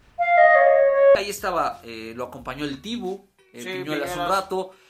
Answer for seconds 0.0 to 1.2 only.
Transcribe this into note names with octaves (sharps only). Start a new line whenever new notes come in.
F5
D#5
C#5
C#5